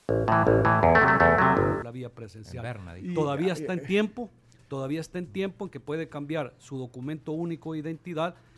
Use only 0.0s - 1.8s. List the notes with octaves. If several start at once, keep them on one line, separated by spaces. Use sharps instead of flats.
A1
A2 E3
A1
A2 E3
E2
A3
C3 F#3
A3
E2 A3
C3 F#3
G1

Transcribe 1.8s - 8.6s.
la vía presencial. En Berna. Todavía Y- está en tiempo, todavía está en tiempo en que puede cambiar su documento único de identidad